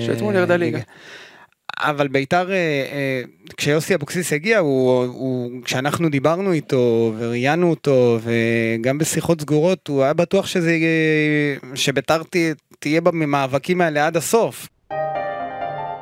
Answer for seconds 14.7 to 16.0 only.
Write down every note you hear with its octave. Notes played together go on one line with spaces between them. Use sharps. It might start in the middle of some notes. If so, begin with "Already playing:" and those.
D3 D#5 G5
C4 D5 F5
C4 F5
G5
D3 D5 F5
A5